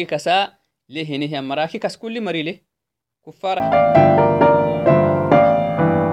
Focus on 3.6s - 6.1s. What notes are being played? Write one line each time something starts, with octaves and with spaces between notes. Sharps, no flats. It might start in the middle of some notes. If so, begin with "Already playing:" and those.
Already playing: A1 E5 G5
D5 F5
G2 D3 F3 E5 G5
A#4 D5
A1 A#4 D5
G2 D3 F3 C5 E5
A1 D5 F5
G2 E3